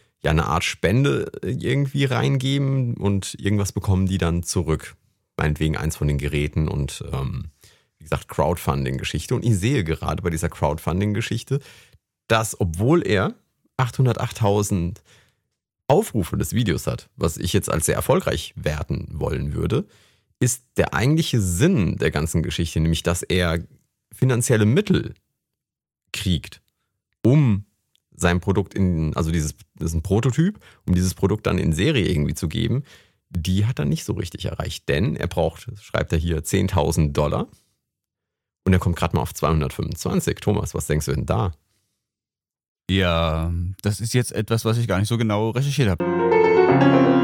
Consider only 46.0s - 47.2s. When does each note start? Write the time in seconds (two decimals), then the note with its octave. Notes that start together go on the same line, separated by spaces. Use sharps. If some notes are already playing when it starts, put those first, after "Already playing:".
Already playing: F#2 F3 C5
46.19 A#4
46.31 A4
46.44 A4
46.57 F#4
46.68 F2 C#3 F3
46.81 C#4
46.93 C4
47.05 C4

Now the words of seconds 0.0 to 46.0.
ja eine Art Spende irgendwie reingeben und irgendwas bekommen die dann zurück. Meinetwegen eins von den Geräten und ähm, wie gesagt Crowdfunding-Geschichte. Und ich sehe gerade bei dieser Crowdfunding-Geschichte, dass obwohl er 808.000 Aufrufe des Videos hat, was ich jetzt als sehr erfolgreich werten wollen würde, ist der eigentliche Sinn der ganzen Geschichte, nämlich dass er finanzielle Mittel kriegt, um sein Produkt in, also dieses, das ist ein Prototyp, um dieses Produkt dann in Serie irgendwie zu geben, die hat er nicht so richtig erreicht. Denn er braucht, schreibt er hier, 10.000 Dollar. Und er kommt gerade mal auf 225. Thomas, was denkst du denn da? Ja, das ist jetzt etwas, was ich gar nicht so genau recherchiert habe.